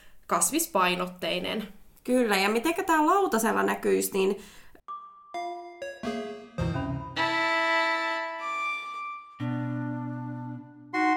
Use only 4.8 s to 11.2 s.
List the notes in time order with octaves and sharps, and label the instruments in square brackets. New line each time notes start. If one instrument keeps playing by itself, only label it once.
[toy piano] D6
[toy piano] F4 [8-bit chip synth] F5
[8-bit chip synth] C#5
A3 A#3 G#4
[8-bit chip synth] C#2 B2 C5 [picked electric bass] F#2 E3 [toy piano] E4 D#6
[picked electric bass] C3 [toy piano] C#4 E5 B5
[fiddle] E4 A5
D6
[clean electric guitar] B2 [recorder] D4
[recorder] D#4 [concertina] F#4 C6